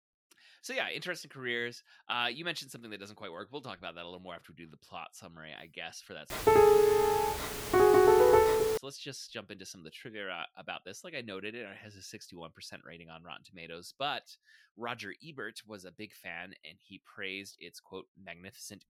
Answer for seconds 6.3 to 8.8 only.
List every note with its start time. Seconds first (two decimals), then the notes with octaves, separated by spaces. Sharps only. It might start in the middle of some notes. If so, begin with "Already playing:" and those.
6.47 A4
6.56 G#4
7.73 F#4
7.80 G#4
7.94 F#4
8.07 A4
8.20 B4
8.33 A4
8.60 A4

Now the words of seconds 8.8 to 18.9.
So let's just jump into some of the trivia about this. Like I noted, it has a 61% rating on Rotten Tomatoes, but Roger Ebert was a big fan and he praised its quote magnificent